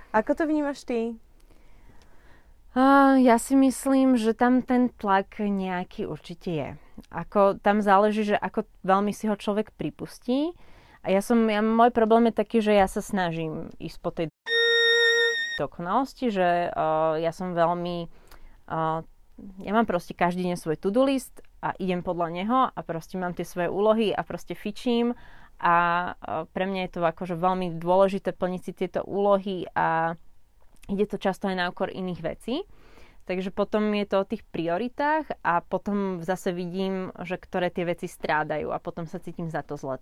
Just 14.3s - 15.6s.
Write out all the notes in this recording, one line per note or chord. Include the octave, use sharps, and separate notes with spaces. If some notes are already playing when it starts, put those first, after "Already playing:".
A#4 A#6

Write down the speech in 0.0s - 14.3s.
Ako to vnímaš ty? Ja si myslím, že tam ten tlak nejaký určite je. Ako, tam záleží, že ako veľmi si ho človek pripustí. A ja som, ja, môj problém je taký, že ja sa snažím ísť po tej